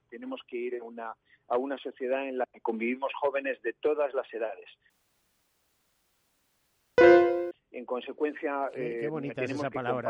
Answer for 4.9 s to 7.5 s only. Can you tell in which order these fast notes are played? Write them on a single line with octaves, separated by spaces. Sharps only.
B4 F4 C5